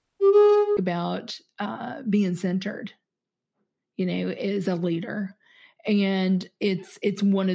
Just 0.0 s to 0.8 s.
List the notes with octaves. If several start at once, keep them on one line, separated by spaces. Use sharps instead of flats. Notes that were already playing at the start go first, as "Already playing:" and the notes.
G4
G#4